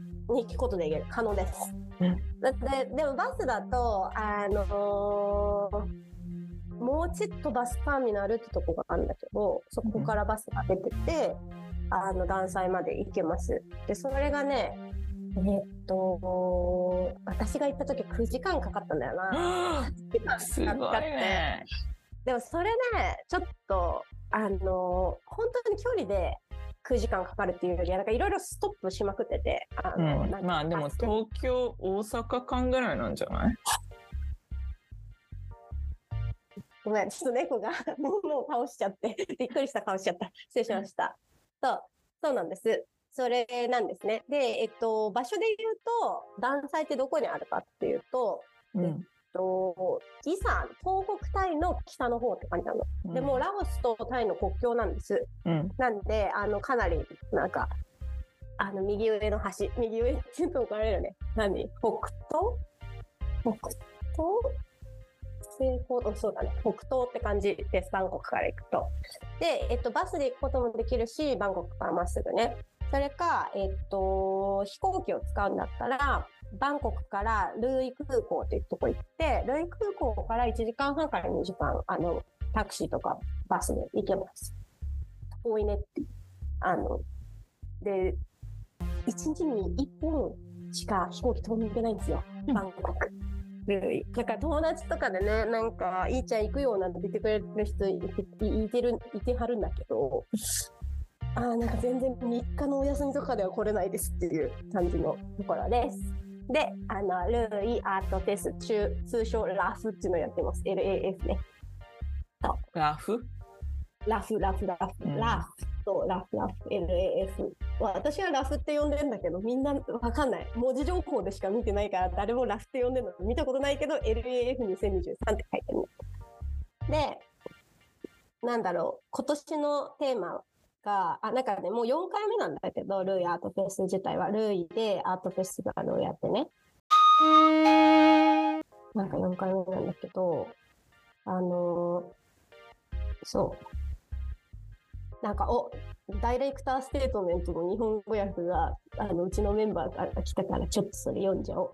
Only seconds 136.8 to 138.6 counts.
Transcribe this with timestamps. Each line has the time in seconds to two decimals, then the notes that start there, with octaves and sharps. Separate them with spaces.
136.91 D#6
137.21 D#4
137.65 G#5